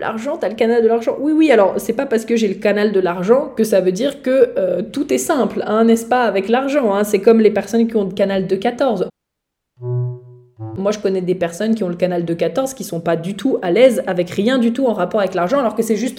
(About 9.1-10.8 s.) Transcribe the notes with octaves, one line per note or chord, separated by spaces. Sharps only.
B2
A2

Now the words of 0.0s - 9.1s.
l'argent, t'as le canal de l'argent. Oui, oui, alors, c'est pas parce que j'ai le canal de l'argent que ça veut dire que euh, tout est simple, hein, n'est-ce pas, avec l'argent. Hein. C'est comme les personnes qui ont le canal de 14.